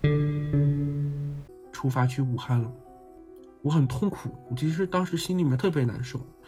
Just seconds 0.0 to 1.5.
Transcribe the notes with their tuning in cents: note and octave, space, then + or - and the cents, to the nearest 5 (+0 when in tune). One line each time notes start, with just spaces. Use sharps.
D3 +10
D3 -40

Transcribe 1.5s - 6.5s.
出发去武汉了。我很痛苦，我其实当时心里面特别难受，